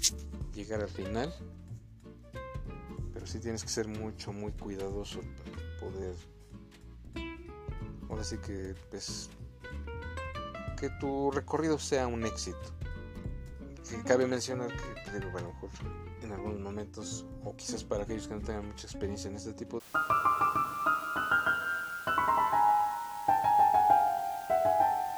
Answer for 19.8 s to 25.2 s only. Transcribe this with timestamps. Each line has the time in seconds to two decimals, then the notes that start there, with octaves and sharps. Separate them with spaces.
19.94 D#6 F6
20.10 D6 E6
20.25 C6 D6
20.41 D6 E6
20.55 D6 E6
20.86 D#6 F6
21.16 E6 F#6
21.31 F6 G6
21.46 F6 G6
22.07 E6 F#6
22.18 B5 C#6
22.28 A#5 C6
22.37 A5 B5
22.53 G#5 A#5
23.28 G5 A5
23.44 G#5 A#5
23.59 G5 A5
23.74 F#5 G#5
23.90 F5 G5
24.50 E5 F#5
24.65 F#5 G#5
24.80 G5 A5